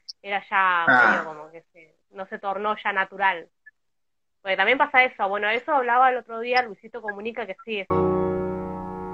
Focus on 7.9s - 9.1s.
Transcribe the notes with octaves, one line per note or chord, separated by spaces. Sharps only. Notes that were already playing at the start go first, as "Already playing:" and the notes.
Already playing: F#2 D#3 F#3 C#6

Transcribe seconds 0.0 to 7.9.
era ya ah. medio como que se, no se tornó ya natural. Porque también pasa eso, bueno, eso hablaba el otro día Luisito Comunica, que sí, es